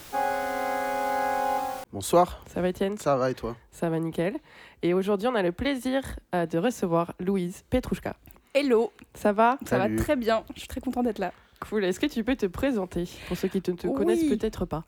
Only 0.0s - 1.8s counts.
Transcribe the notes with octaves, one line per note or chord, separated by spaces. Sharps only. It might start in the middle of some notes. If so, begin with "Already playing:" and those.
C4 C#4 G#4 F#5 G#5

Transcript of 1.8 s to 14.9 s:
Bonsoir, Ça va Étienne? Ça va et toi? Ça va nickel. Et aujourd'hui, on a le plaisir euh, de recevoir Louise Petrouchka. Hello, Ça va ça va très bien. Je suis très contente d'être là. Cool. Est-ce que tu peux te présenter pour ceux qui ne te Oui. connaissent peut-être pas?